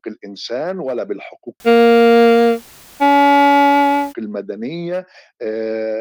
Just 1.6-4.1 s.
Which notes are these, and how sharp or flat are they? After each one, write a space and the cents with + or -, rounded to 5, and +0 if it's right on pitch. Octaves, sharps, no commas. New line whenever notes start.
A#3 +0
C#4 +40